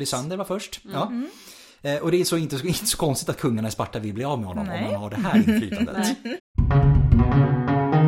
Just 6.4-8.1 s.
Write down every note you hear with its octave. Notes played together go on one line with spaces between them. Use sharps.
B2
C#3
C#3
B2
A#2
B2
C#3
B2
C#3
D#3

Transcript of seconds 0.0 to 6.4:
Lysander var först. Ja. Mm. Eh, och det är så inte, inte så konstigt att kungarna i Sparta vill bli av med honom Nej. om man har det här inflytandet.